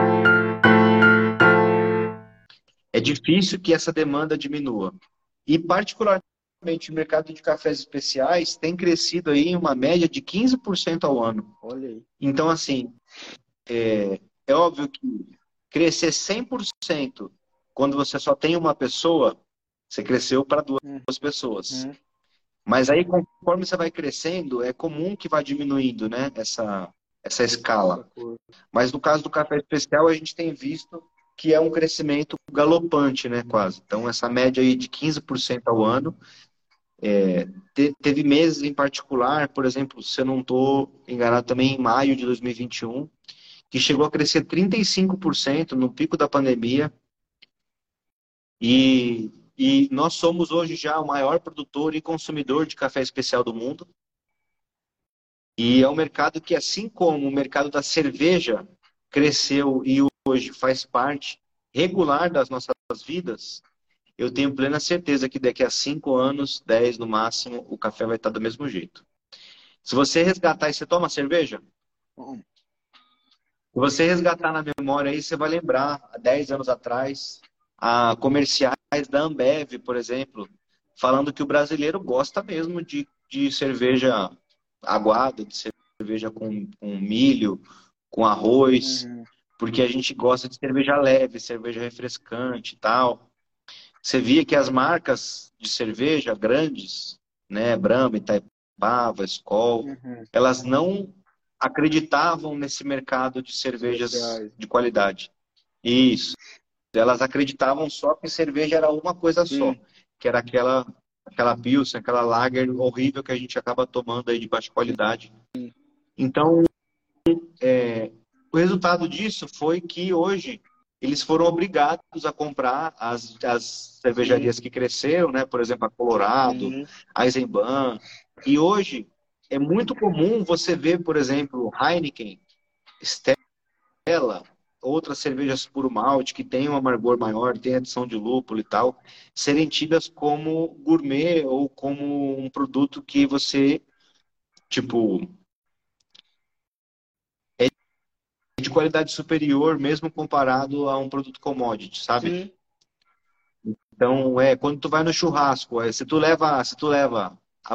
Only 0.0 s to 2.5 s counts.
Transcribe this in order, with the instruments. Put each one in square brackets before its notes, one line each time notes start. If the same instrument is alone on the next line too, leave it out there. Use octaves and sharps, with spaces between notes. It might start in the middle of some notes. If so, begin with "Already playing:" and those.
Already playing: [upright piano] A2 F3 A3
F6
A2 F3 A3 F#6
F6
A2 F3 A3 F6